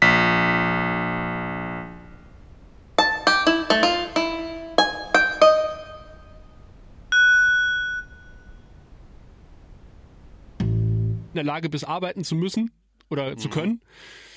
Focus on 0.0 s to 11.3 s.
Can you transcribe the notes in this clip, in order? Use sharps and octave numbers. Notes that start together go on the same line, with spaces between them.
A#1 B6
A5
G4
E4
A3
F4
E4
G#5
G5
D#5
F#6
A1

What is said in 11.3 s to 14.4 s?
der Lage bist, arbeiten zu müssen oder zu können.